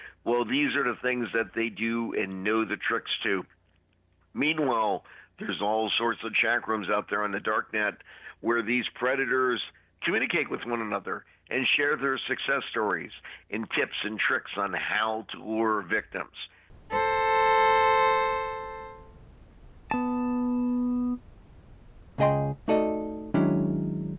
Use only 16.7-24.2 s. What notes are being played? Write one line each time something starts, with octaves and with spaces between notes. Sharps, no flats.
A4 C5
B3 A5
C#2 C#3 G#4 D#5 G5 C6
A3 D#4 F#4 A4 D5 D#5
D#3 F#3 G#3 C#4 D4 E4